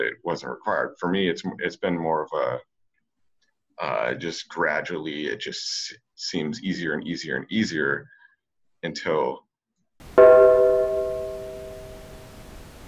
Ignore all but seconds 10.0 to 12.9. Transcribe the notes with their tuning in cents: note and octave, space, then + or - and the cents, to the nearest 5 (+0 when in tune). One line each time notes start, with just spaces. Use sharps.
G4 +0 B4 +20 D#5 +40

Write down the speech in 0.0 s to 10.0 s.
it wasn't required. For me, it's it's been more of a uh, just gradually it just seems easier and easier and easier until